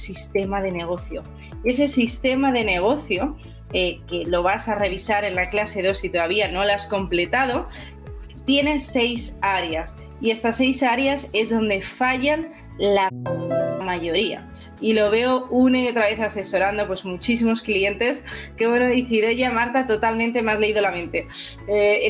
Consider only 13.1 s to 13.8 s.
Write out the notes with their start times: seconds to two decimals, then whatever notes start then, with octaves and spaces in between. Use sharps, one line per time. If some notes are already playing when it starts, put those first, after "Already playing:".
Already playing: B2
13.26 E3 C5
13.48 C3 E5
13.59 D5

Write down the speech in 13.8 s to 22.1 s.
mayoría. Y lo veo una y otra vez asesorando pues muchísimos clientes que bueno, decir, oye Marta, totalmente me has leído la mente. Eh,